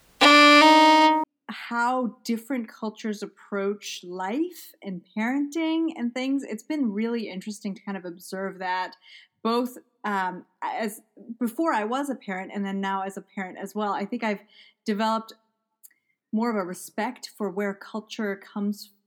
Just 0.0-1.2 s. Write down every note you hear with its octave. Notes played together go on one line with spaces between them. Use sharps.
D4
D#4